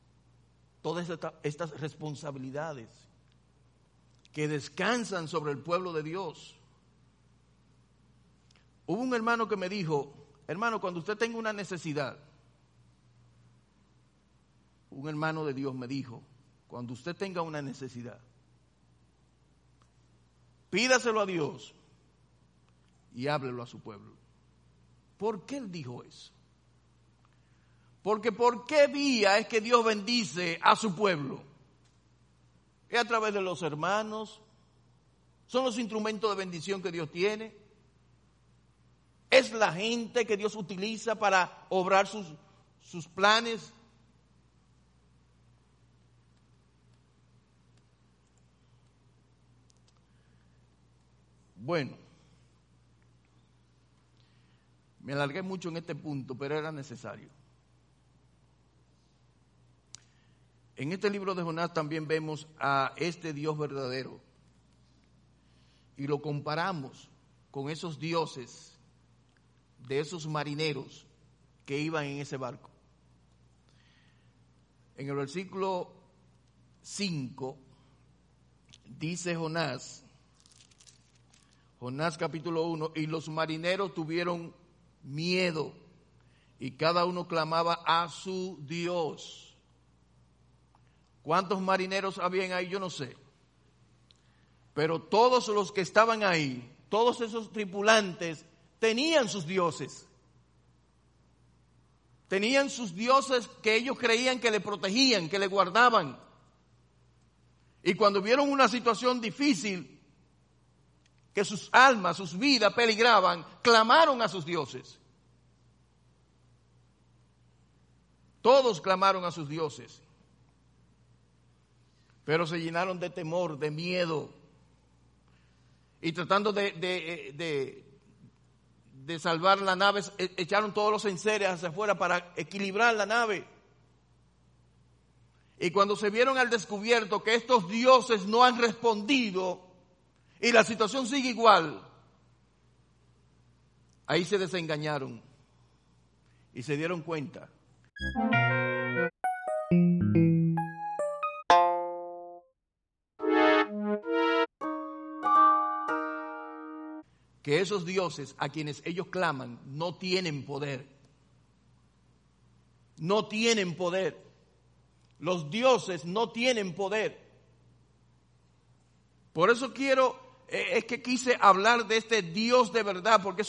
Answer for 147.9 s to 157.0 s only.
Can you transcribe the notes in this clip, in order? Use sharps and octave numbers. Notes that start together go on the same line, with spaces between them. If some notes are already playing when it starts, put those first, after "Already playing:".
C2 G#6
A3 A#3 C4
B2 A#4 F5
C5
F3 B4
F#5
D#5
F3
G#2
E3
G#5
D5
D#6
F3
D#4 F#4 G#4 A4
G#3
E4 A#4
D#4 C#5
F#5 G#5 D6
D#4
D#4 A#4 E6